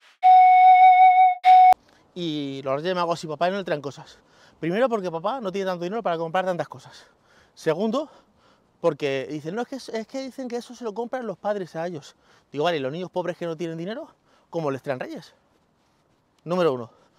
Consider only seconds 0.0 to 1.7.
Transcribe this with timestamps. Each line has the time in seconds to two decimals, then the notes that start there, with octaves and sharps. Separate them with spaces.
0.23 F#5
1.45 F#5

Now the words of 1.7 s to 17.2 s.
y los Reyes Magos y papá no le traen cosas. Primero porque papá no tiene tanto dinero para comprar tantas cosas. Segundo, porque dicen, no, es que, es que dicen que eso se lo compran los padres a ellos. Digo, vale, los niños pobres que no tienen dinero, ¿cómo les traen reyes? Número uno.